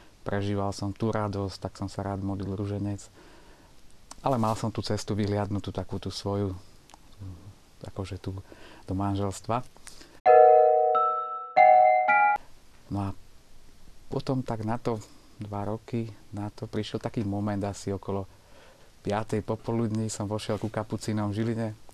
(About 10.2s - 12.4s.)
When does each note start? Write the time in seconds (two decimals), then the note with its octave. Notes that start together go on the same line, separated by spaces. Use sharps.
10.26 A#4 B4 D#5 F#5
10.95 E6
11.56 D#5 F#5 G5 C7
12.08 G#5 F6 B6 D7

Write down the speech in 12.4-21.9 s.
No a potom tak na to dva roky na to prišiel taký moment asi okolo 5. popoludní som vošiel ku kapucínom v Žiline